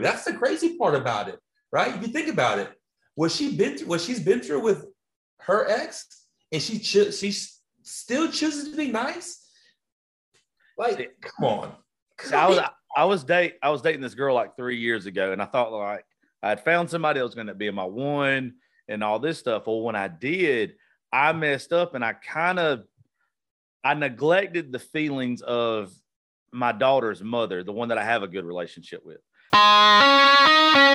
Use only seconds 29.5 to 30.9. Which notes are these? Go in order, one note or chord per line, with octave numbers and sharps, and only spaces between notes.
G#3
C#4
D#4
C#4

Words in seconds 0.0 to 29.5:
That's the crazy part about it, right? If you think about it, what she been through, what she's been through with her ex, and she cho- she still chooses to be nice. Like, come on. I was I was date I was dating this girl like three years ago, and I thought like I had found somebody that was going to be my one and all this stuff. Well, when I did, I messed up, and I kind of I neglected the feelings of my daughter's mother, the one that I have a good relationship with.